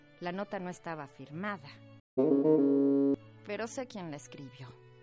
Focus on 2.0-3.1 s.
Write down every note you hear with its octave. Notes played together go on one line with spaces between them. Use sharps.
C3
D#3
C#3
D#3
C#3